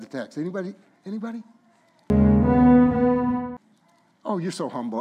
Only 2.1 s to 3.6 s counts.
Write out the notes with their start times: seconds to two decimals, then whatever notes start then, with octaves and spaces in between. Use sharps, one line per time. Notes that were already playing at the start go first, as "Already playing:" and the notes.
Already playing: D#2 C#3 G#3
2.45 B3
2.91 B3